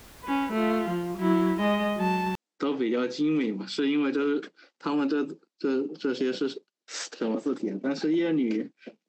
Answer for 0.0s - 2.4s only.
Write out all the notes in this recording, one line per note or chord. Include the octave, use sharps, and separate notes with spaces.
C#4 B4
A3 F4
F3
F#3 E4
G#3 D#5
F#3 A5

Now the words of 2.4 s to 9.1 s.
都比较精美嘛，是因为这是他们这这这些是什么字体？但是夜女